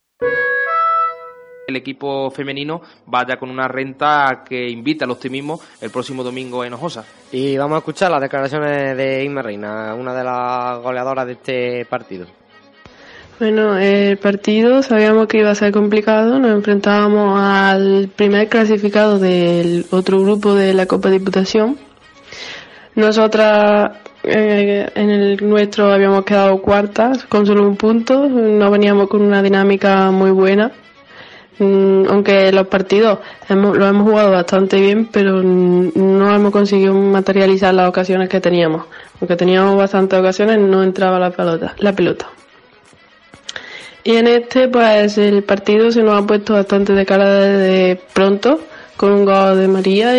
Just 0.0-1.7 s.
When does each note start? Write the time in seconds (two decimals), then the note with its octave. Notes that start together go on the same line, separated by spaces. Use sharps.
0.22 B4 C#5
0.66 E5